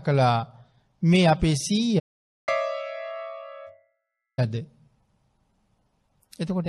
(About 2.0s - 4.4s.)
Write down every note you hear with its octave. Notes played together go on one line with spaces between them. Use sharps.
C#5 D#5 E5 D6 B6 C7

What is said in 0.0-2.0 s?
කළා මේ අපේ සී